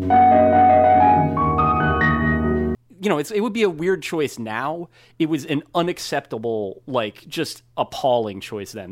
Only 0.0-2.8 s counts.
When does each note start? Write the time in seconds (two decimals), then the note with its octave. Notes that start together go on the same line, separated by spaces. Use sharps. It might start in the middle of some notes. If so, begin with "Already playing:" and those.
Already playing: F#2
0.10 A#3 F#5
0.31 F#2 D#5
0.52 F#2 F#5
0.69 D#5
0.74 A#3
0.84 F#5
0.95 F#2
1.00 G#5
1.16 D#3
1.37 D#2 C#6
1.58 D#2 D#6
1.80 D#2 F#6
2.01 D#2 A#6
2.22 D#2
2.43 F#3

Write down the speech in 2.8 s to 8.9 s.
You know, it's, it would be a weird choice now. It was an unacceptable, like, just appalling choice then.